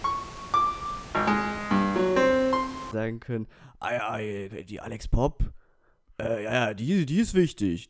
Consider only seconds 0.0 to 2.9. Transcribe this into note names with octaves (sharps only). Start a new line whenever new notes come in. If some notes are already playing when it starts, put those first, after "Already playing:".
C#6
D6
G#1
G#3
G2
F#3
C4
C6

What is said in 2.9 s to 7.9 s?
sagen können, ah ja, die Alex Pop, äh, ja, ja, die, die ist wichtig.